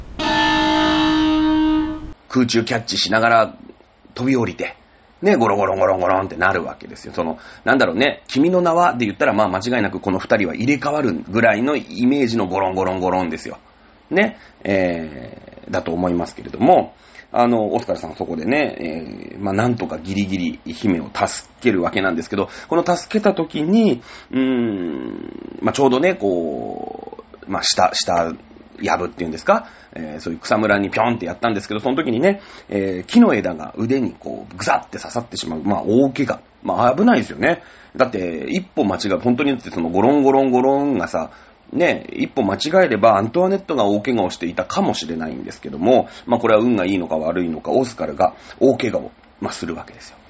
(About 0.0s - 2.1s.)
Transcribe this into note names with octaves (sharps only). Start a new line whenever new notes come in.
D#4 A5